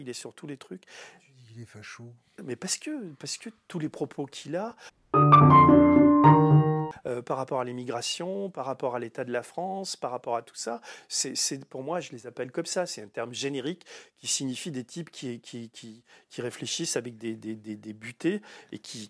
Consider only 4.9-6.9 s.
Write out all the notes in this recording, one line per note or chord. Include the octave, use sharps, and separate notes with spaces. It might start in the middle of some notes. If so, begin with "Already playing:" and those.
D3 D#6
D6
F2
C6
D4
D4
D#3 A#5
D#3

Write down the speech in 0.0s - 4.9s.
Il est sur tous les trucs. Tu dis qu'il est facho. Mais parce que, parce que tous les propos qu'il a